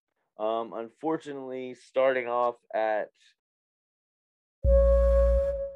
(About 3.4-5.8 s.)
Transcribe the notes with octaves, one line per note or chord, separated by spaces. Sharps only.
A#1 C#5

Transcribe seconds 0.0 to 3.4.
um, unfortunately, starting off at